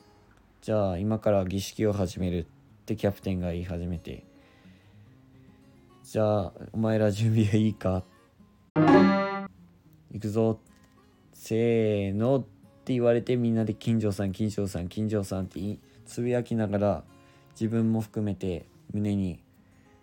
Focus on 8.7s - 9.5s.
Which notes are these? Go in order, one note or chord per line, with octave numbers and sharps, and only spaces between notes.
D#3
F4
C#4
G3